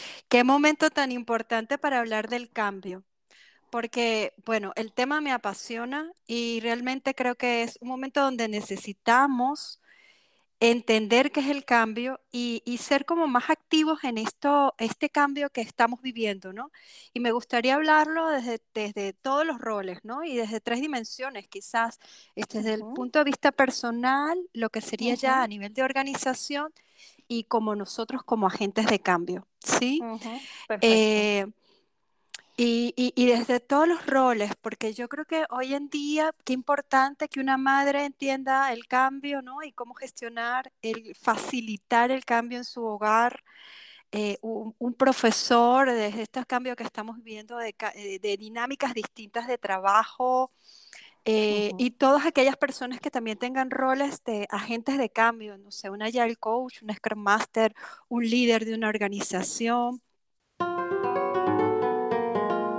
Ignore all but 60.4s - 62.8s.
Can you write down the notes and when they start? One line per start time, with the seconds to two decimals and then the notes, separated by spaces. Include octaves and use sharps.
60.60 F4
60.78 C5
60.91 G4
61.03 B3
61.15 C#5
61.34 F#4
61.47 G#2
61.59 A4
61.82 B3
62.11 A#3
62.35 G#3
62.50 F4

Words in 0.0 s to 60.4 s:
qué momento tan importante para hablar del cambio. Porque, bueno, el tema me apasiona y realmente creo que es un momento donde necesitamos entender qué es el cambio y, ser como más activos en esto, este cambio que estamos viviendo, ¿no? Y me gustaría hablarlo desde, desde todos los roles, ¿no? Y desde tres dimensiones, quizás, este, desde el punto de vista personal, lo que sería ya a nivel de organización y como nosotros como agentes de cambio, ¿sí? Y, desde todos los roles, porque yo creo que hoy en día, qué importante que una madre entienda el cambio, ¿no? Y cómo gestionar, el facilitar el cambio en su hogar. Eh, un, profesor, desde estos cambios que estamos viviendo de, eh, dinámicas distintas de trabajo, eh, y todas aquellas personas que también tengan roles de agentes de cambio, no sé, un Agile Coach, un Scrum Master, un líder de una organización